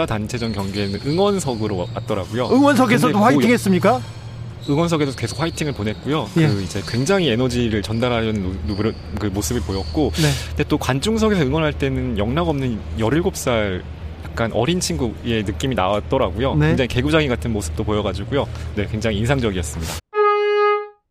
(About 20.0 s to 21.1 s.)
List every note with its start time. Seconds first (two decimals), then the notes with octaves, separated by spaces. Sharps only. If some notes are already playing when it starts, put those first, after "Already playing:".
20.15 G#4